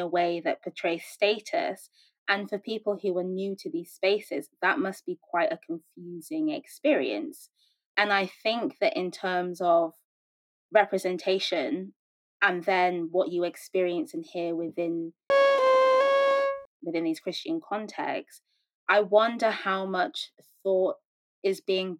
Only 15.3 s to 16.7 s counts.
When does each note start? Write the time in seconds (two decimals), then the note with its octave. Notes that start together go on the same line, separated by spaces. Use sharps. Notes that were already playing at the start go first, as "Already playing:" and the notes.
Already playing: C#5
15.61 C5
16.00 C#5